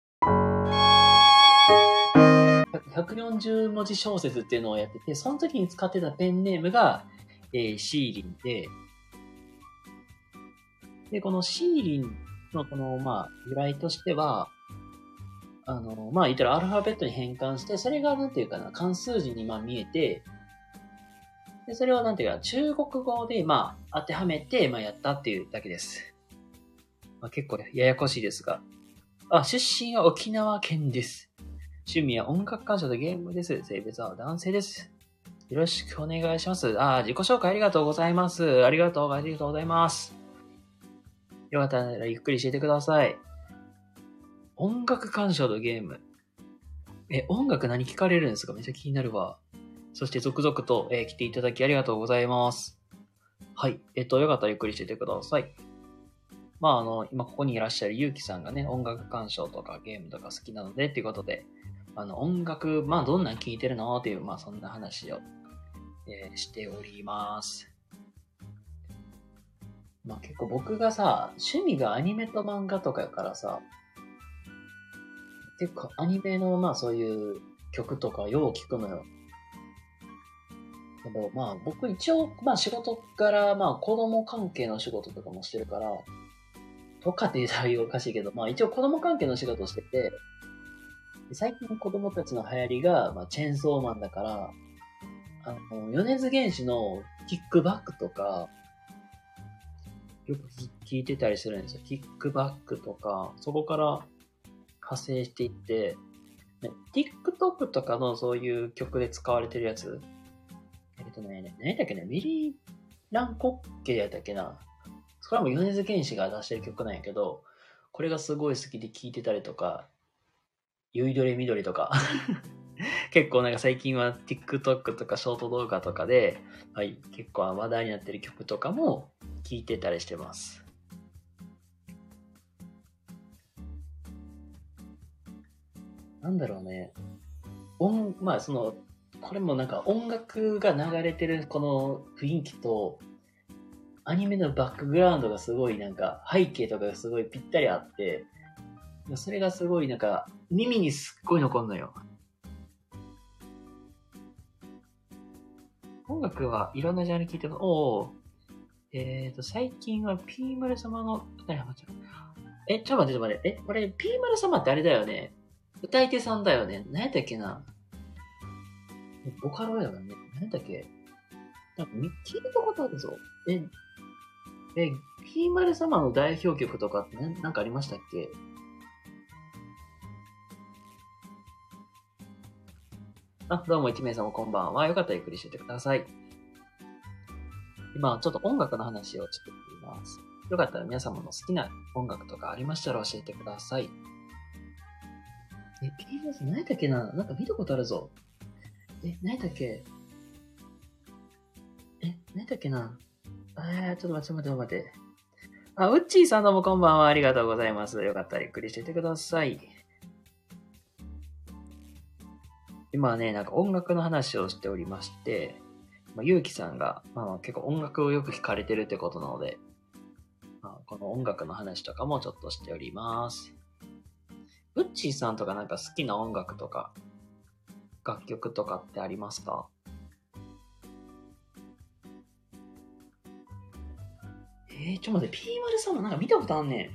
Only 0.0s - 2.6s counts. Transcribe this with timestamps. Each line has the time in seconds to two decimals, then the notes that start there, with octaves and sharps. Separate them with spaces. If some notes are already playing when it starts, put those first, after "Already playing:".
0.22 F#1 B5
0.71 G#5 C#6
1.68 G#4 D#5
2.15 D#3 C4 D#5